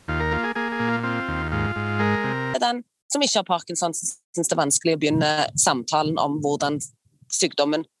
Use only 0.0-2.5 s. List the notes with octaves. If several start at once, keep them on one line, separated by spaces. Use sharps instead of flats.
D#2 F4
A#4
A#3 F4
G#4
A#3 G#4
G#4
A#2
F4
C4 F4
D#2
G#2 F4
G#2
G#3 A#4
C3